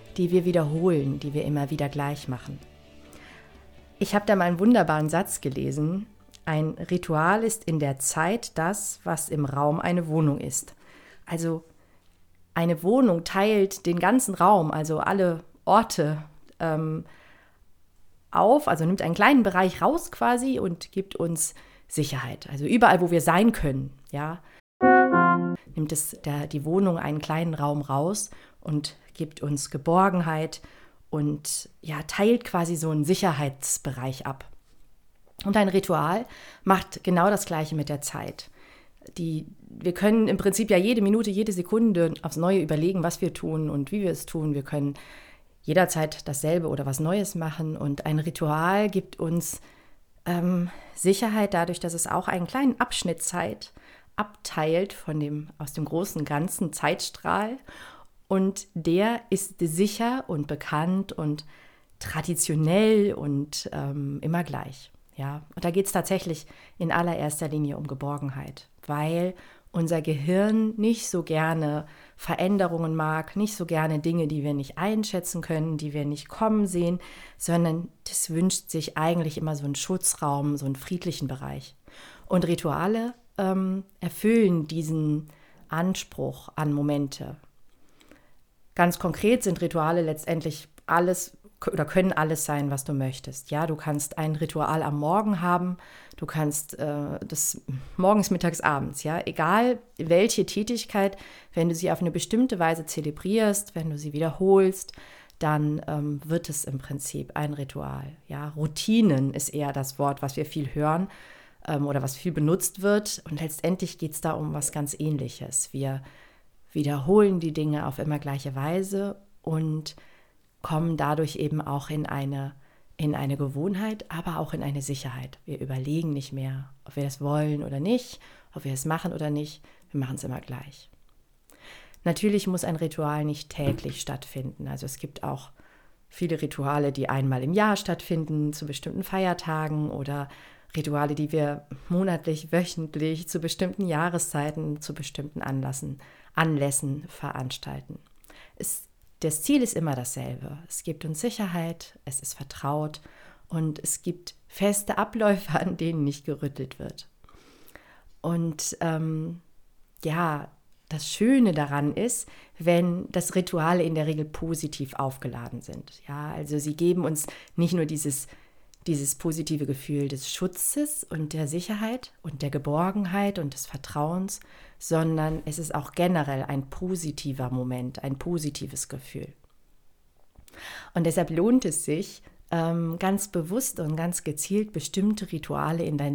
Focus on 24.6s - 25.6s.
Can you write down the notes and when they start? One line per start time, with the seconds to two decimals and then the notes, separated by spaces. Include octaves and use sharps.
24.82 C4 F#4
25.12 F3 F4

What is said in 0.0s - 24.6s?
die wir wiederholen, die wir immer wieder gleich machen. Ich habe da mal einen wunderbaren Satz gelesen. Ein Ritual ist in der Zeit das, was im Raum eine Wohnung ist. Also eine Wohnung teilt den ganzen Raum, also alle Orte ähm, auf, also nimmt einen kleinen Bereich raus quasi und gibt uns Sicherheit. Also überall, wo wir sein können, ja,